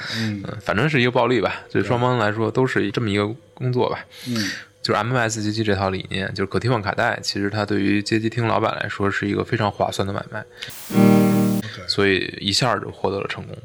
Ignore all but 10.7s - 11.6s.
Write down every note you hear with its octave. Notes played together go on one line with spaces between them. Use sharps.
A#2 D#3 G3